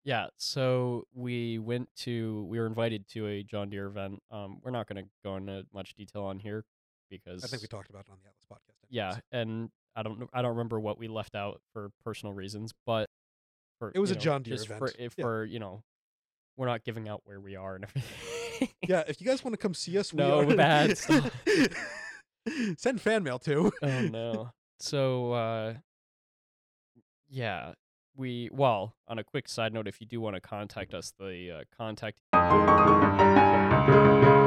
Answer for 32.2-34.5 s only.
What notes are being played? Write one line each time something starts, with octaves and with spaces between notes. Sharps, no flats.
F2 D#6
D#3 G#3 C6
F2 C#6
D#6
D#3 G#3 C#6
G2
G3 A#5
G2 G#5
G3
C#2
C#3 G#3
C#2
C#3 G#3